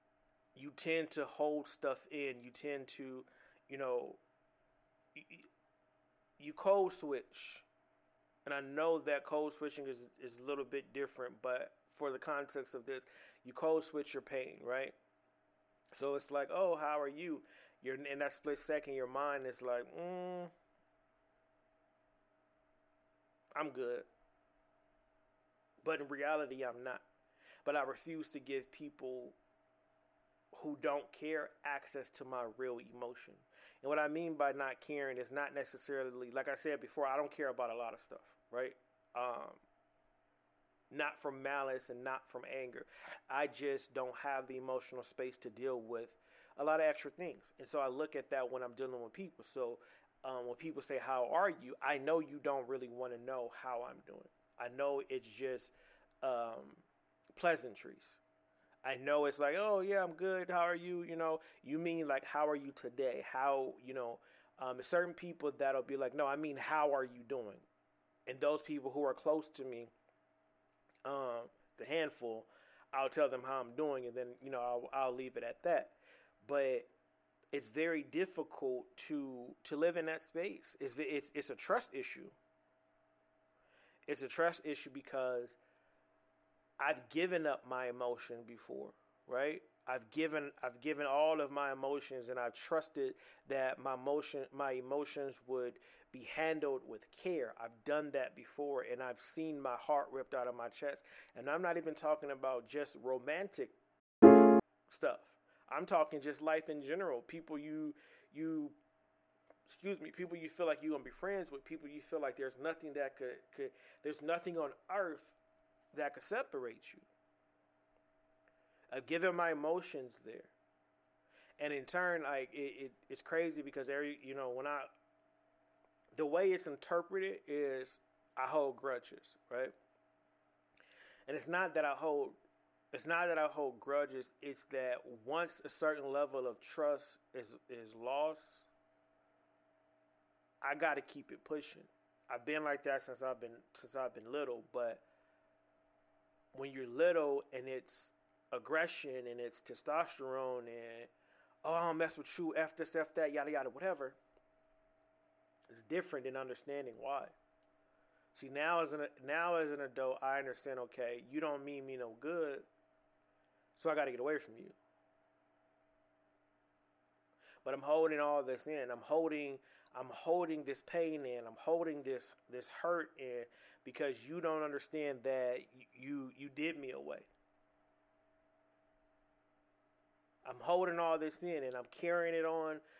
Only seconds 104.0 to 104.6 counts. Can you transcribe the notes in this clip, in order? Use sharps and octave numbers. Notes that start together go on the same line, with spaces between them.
A3 C#4 F4 G#4